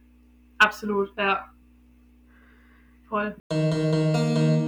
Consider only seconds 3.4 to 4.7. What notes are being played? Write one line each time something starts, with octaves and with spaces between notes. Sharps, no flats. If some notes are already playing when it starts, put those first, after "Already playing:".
D#3
D#3
D#3
A#3
D#3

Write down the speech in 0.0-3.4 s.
Absolut, ja. Voll.